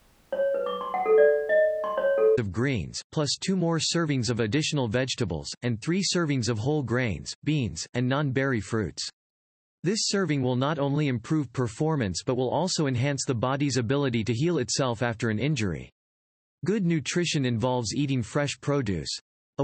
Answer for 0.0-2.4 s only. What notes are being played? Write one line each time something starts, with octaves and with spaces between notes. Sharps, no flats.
C#5
B4
D6
C6
F#5
A4
D5
D#5
C6
C#5
A4